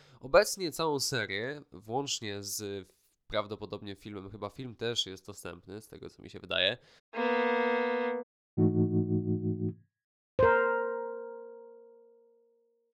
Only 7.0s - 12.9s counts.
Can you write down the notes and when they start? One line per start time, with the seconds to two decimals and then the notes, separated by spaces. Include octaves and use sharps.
7.15 A#3 B3
8.57 G#2 E3 A3 D#4 F#4
10.39 A#4 C5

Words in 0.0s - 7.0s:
Obecnie całą serię, włącznie z prawdopodobnie filmem, chyba film też jest dostępny, z tego co mi się wydaje,